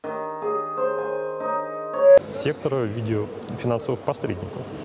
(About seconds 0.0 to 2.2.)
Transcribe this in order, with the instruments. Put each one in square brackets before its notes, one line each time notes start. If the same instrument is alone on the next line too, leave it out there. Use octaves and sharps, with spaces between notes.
[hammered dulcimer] D#3
G#4
C5
G#5
D#4
C#5